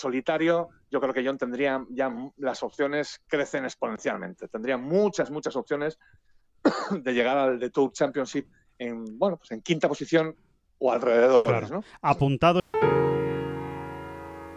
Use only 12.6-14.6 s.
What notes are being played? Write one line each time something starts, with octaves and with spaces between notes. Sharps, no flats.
A4
E2 C#3 F#3 G#4 A#4